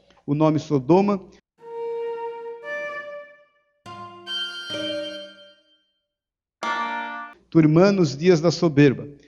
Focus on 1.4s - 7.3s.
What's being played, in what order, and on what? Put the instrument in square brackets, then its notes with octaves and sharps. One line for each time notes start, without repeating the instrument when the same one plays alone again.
[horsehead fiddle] A#4
D5
[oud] F4
[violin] F6 G6
[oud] D#4 D5
[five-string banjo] A#3 [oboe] D4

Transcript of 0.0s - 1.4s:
o nome Sodoma,